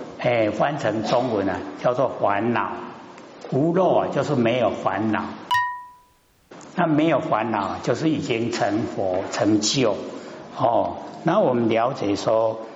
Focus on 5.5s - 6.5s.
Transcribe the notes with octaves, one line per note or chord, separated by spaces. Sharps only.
B5 A#6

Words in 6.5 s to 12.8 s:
那没有烦恼，就是已经成佛成就哦。那我们了解说，